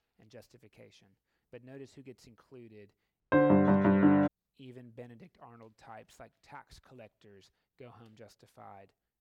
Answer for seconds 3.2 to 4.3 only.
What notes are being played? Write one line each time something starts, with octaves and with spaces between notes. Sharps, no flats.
D3 C5
G2
G2
G2
D3